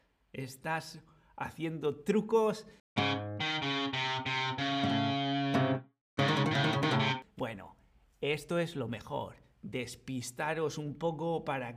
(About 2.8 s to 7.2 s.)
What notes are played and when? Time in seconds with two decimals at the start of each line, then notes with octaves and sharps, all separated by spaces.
2.97 G#2 C#3
3.40 D#3
3.62 C#3
3.93 C3
4.26 C3
4.58 C#3
4.83 G#2
4.90 A2
5.54 G#2 C3
6.19 G#2 C#3
6.28 D#3
6.37 C#3
6.46 D#3
6.51 A2 C#3
6.64 D#3
6.73 C#3
6.83 C3 D#3
6.91 A2 C#3
7.00 C3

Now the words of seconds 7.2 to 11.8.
Bueno, esto es lo mejor despistaros un poco para